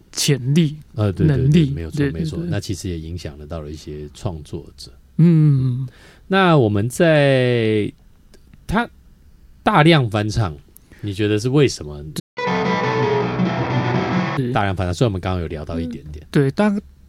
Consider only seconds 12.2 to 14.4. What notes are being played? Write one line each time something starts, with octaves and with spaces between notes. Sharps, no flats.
B4
F#3 A4
F#3 B4
B2 A4
B2 G#4
F#3
F#3
E4
B2
D4
B2
F#4
F#3 E4
F#3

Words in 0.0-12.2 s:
潜力，呃，对对能力对没有错没错。那其实也影响了到了一些创作者。嗯，那我们在他大量翻唱，你觉得是为什么